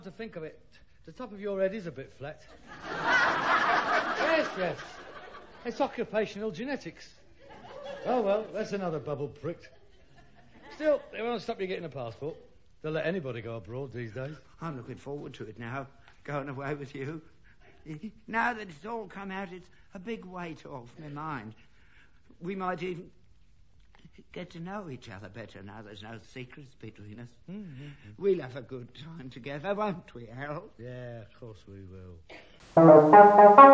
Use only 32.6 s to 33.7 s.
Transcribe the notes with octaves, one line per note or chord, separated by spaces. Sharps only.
E3
D#3
G#3
G#3
C#4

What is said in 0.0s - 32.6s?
to think of it, the top of your head is a bit flat. yes, yes. It's occupational genetics. Oh, well, that's another bubble pricked. Still, they won't stop you getting a passport. They'll let anybody go abroad these days. I'm looking forward to it now, going away with you. Now that it's all come out, it's a big weight off my mind. We might even get to know each other better now there's no secrets between us. We'll have a good time together, won't we, Harold? Yeah, of course we will.